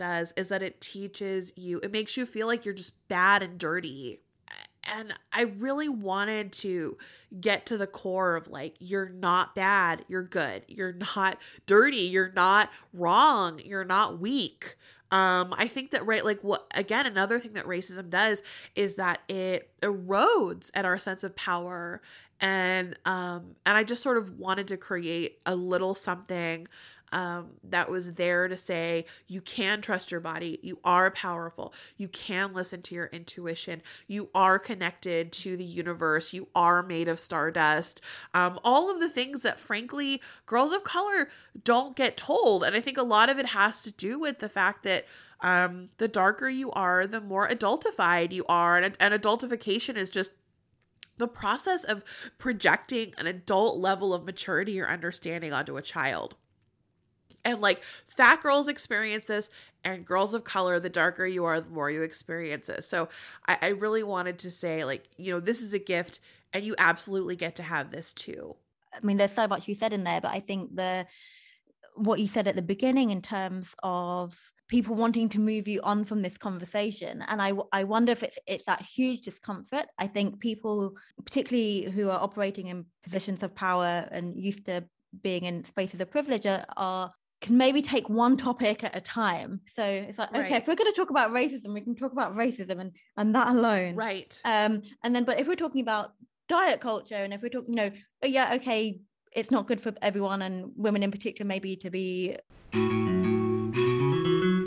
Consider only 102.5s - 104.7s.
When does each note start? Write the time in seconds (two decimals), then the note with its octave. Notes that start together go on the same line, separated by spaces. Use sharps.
102.74 A2 F#4
102.90 A2
103.07 F#2
103.24 A2
103.74 B2 F#4
103.87 B2
104.00 C#3
104.12 E3
104.25 E3
104.42 F#3